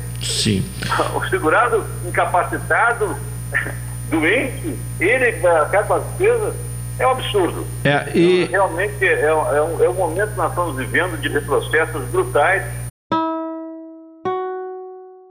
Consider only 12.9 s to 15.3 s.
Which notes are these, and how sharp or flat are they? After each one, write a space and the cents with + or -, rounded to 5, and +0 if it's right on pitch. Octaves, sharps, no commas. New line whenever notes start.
E4 -30
F#4 +10